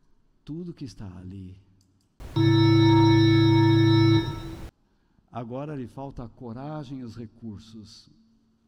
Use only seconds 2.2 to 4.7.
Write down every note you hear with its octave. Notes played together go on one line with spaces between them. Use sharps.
A2 C#3 E4 A#5